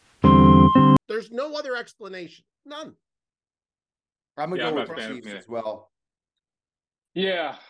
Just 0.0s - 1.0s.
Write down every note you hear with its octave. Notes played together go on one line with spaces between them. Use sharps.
E2 D3 G3 C4 C6
D3 G3 C4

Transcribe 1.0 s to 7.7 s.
There's no other explanation. None. I'm gonna Yeah, I'm with a fan of Chiefs him as well. Yeah.